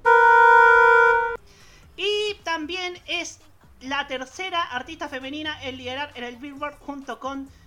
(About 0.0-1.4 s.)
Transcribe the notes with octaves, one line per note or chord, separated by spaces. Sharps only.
A#4 B4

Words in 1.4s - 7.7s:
Y también es la tercera artista femenina en liderar en el Billboard junto con